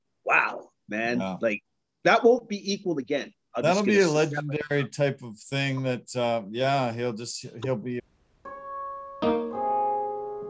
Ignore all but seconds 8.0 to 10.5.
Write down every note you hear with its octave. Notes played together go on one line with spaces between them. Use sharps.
C#5
A#3 D#4
C3 G#4 C5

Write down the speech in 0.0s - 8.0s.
wow, man, yeah. like that won't be equaled again. I'll That'll be a legendary type of thing that, uh, yeah, he'll just he'll be